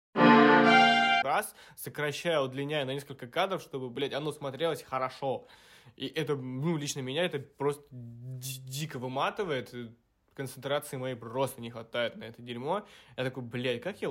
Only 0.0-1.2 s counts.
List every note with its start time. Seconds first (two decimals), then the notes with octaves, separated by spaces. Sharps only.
0.17 D3 F3 A#3 D4
0.64 F5 G5